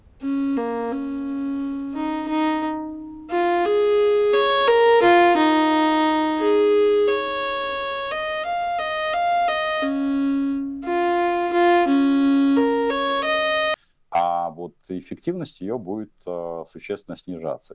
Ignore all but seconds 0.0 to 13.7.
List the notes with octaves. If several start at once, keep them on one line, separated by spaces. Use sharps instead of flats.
C#4
A#3
C#4
D#4
D#4
F4
G#4
C#5
A#4
F4
D#4
G#4
C#5
D#5
F5
D#5
F5
D#5
C#4
F4
F4
C#4
A#4
C#5
D#5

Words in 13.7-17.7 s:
а вот эффективность ее будет э, существенно снижаться.